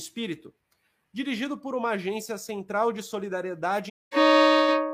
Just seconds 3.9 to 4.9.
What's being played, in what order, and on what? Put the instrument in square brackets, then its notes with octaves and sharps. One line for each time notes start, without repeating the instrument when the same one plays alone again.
[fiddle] D#4 C#5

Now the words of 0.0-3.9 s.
espírito, dirigido por uma agência central de solidariedade